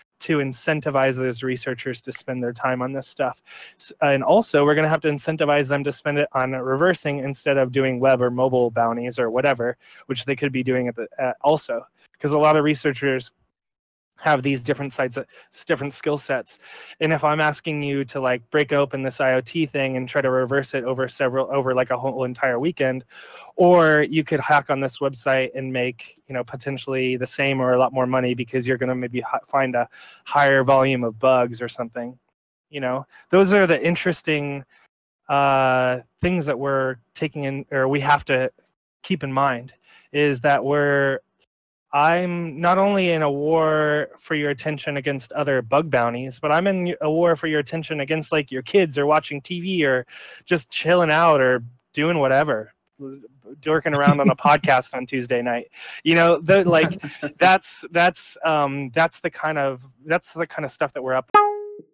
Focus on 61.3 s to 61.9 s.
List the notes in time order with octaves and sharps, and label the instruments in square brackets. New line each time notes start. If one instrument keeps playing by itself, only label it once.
[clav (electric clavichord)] G#4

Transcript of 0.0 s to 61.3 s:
to incentivize those researchers to spend their time on this stuff. And also we're going to have to incentivize them to spend it on reversing instead of doing web or mobile bounties or whatever which they could be doing at the uh, also. Because a lot of researchers have these different sites different skill sets. And if i'm asking you to like break open this iot thing and try to reverse it over several over like a whole entire weekend or you could hack on this website and make you know potentially the same or a lot more money because you're going to maybe find a higher volume of bugs or something you know? Those are the interesting uh, things that we're taking in or we have to keep in mind is that we're I'm not only in a war for your attention against other bug bounties, but I'm in a war for your attention against like your kids or watching TV or just chilling out or doing whatever. dorking around on a podcast on Tuesday night. You know, the like that's that's um that's the kind of that's the kind of stuff that we're up